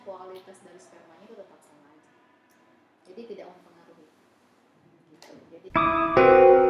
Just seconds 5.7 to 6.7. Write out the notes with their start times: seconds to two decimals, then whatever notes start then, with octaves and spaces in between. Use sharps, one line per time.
5.76 E4 D6 D#6
6.17 C4 F#4 A#4 B4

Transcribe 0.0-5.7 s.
kualitas dari spermanya itu tetap sama aja jadi tidak mempengaruhi gitu jadi